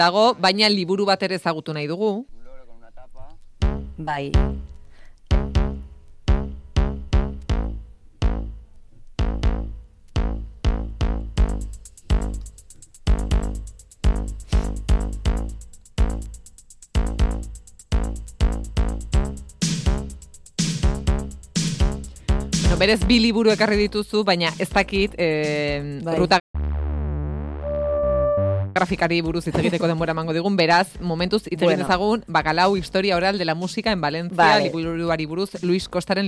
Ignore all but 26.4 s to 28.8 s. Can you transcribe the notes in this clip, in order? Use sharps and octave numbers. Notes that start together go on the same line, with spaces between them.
D2
D5
C2
G2